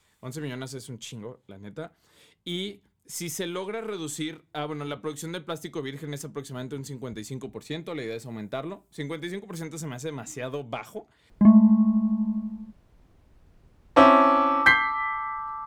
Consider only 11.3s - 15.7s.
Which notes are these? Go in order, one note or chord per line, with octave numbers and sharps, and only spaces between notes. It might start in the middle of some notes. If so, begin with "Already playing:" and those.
G#3 A3
C4 C#4 E4 A5 D6 E6
G6 B6 C7